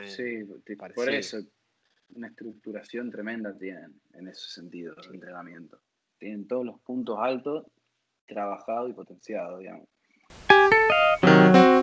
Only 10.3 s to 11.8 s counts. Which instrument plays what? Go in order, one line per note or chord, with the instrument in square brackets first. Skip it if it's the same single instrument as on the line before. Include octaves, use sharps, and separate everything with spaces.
[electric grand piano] G4 [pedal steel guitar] G#5
[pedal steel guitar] A4 [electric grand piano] C#7
[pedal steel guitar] D#5 F5
[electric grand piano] C3 D#3 [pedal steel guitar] F#3
[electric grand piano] C4 F#4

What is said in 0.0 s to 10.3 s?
es Sí, te- por parecido. eso una estructuración tremenda tienen en ese sentido de entrenamiento. Tienen todos los puntos altos trabajados y potenciados, digamos.